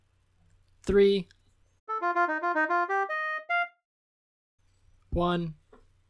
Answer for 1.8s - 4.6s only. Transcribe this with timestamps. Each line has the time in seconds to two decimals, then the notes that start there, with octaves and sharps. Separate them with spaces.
1.89 A4
2.02 F4
2.15 F4
2.28 D#4
2.42 F4
2.55 D#4
2.70 F4
2.89 G4
3.09 D#5
3.50 F5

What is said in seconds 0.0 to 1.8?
three,